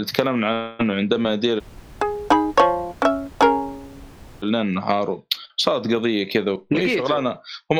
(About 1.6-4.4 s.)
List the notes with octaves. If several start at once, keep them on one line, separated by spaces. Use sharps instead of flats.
G#4
D#4 G#4 B5
F3 C#5
C#4 E5
C#4 G#4 A#4